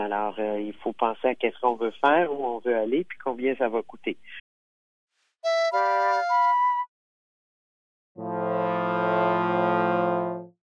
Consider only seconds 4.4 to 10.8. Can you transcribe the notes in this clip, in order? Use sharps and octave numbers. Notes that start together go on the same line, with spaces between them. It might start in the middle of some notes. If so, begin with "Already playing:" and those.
E5
G4 D5 F5 B5
B5
A2 F3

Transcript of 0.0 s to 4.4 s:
Alors, euh, il faut penser à qu'est-ce qu'on veut faire, où on veut aller, puis combien ça va coûter.